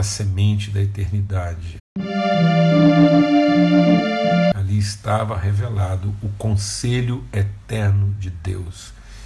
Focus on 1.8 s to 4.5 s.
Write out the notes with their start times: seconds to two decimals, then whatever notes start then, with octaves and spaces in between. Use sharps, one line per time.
1.96 G3 D5 F5
2.34 E3
2.72 D4
3.10 D4
3.48 F3
3.86 A3
4.24 F3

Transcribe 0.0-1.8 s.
a semente da eternidade,